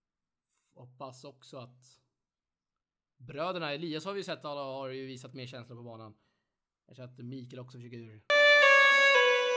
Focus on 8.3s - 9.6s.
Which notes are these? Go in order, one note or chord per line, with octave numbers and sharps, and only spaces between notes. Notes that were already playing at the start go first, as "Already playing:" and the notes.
Already playing: D5
C#5
B4